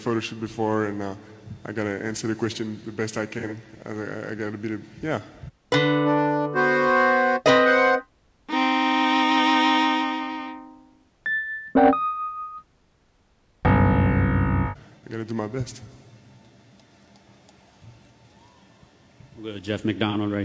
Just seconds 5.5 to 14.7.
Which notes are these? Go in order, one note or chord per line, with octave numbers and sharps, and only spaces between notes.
D3 B4
D4
B3 F#4 C5
C4 B4 D#5
C5 F#5
C4 D#4
A6
C4 C#4 A#4 D5 F#5 G5
D#6
G1 C2 F#2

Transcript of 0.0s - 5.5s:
photo shoot before, and uh, I gotta answer the question the best I can. I, I gotta be the yeah,